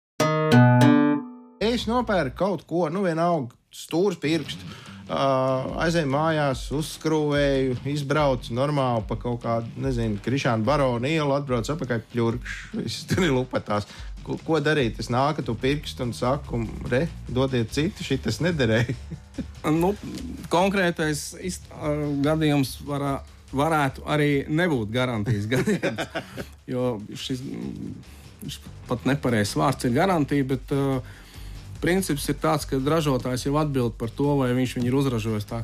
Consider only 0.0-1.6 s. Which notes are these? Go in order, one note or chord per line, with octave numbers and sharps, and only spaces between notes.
D#3
B2
D3